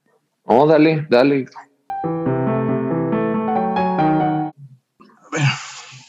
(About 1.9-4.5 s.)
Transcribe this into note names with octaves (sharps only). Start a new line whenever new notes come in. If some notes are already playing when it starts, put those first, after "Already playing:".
Already playing: G5
E3
C3
A3
C3
E3
A3
A3
F#5
F#3 G5
F#3 G#5
D#3 G5
D#3 F#5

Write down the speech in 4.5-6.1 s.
A ver.